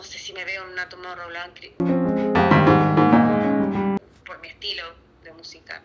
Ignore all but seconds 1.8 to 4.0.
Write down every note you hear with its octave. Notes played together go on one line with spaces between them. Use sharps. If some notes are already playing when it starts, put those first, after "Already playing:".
Already playing: F3 C#4
C4
G#3
G#4
F2 G4
G2 D#3
G#2 G3
G3
G#2 A#3
A#2 D#4
G#3
C#4
G3
G3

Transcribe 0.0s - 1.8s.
sé si me veo en una Tomorrowland